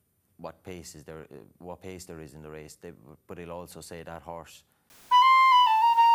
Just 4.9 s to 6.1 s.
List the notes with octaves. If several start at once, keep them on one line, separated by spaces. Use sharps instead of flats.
B5
C6
B5
A5
A#5
A#5